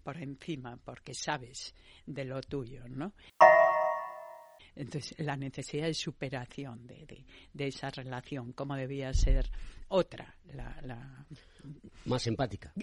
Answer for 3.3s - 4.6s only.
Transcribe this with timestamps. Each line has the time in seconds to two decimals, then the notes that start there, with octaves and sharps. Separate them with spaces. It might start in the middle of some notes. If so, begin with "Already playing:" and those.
3.41 D#5 E5 F#5 A#5 B5 C#6